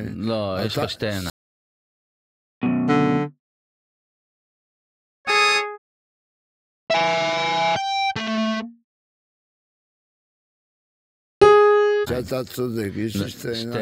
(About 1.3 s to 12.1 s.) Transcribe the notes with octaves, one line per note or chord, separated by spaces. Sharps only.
F#2 B2
D3
G#4 A4 C#5 D#6
E5 G#5
G5
A3
G#4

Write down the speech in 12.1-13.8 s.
שאתה צודק, יש לי שתי שתי עיניים.